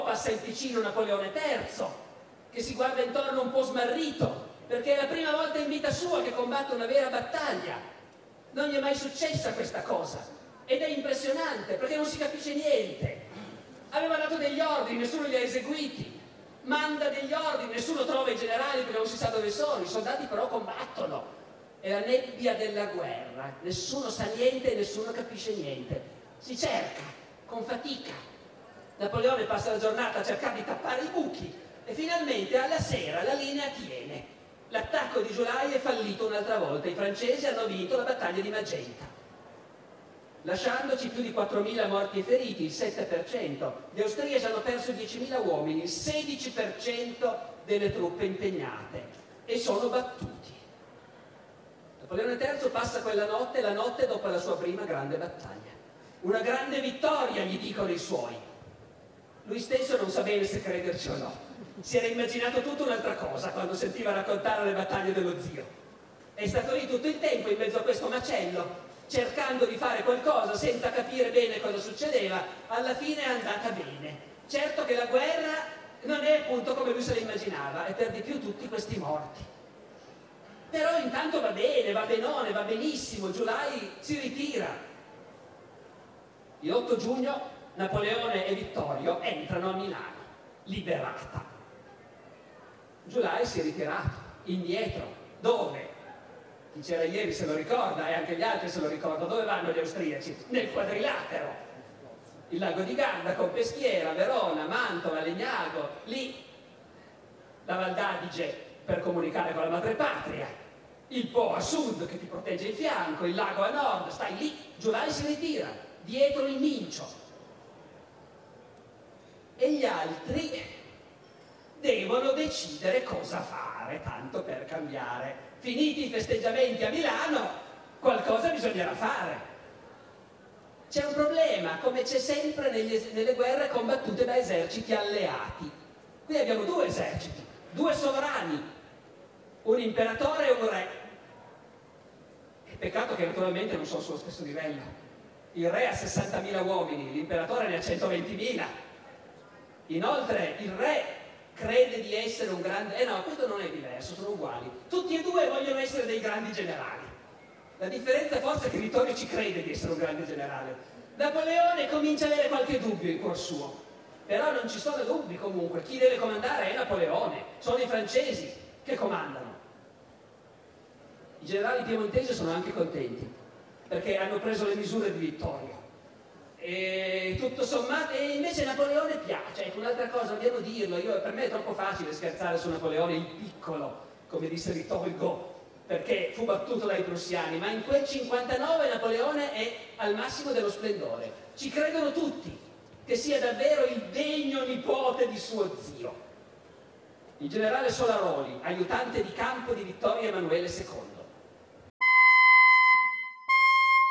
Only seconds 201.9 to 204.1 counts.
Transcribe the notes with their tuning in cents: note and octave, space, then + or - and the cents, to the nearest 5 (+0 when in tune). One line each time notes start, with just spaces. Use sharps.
C6 -35
C6 +30